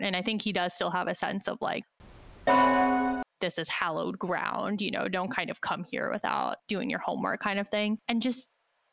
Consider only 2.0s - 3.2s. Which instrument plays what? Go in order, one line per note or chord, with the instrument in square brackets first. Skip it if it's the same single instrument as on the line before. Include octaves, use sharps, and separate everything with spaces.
[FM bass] C4 [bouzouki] G#4 C#5 [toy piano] E5 B5 C6 [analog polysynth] F#5